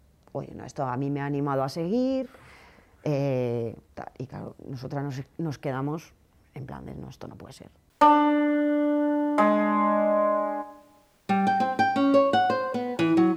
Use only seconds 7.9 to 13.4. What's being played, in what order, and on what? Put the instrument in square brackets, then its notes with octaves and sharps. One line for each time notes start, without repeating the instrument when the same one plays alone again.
[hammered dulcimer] D4
G#3
[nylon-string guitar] G3
G5
C4
G5
C#4
C#5
F#5
C5
B3
E3
F#3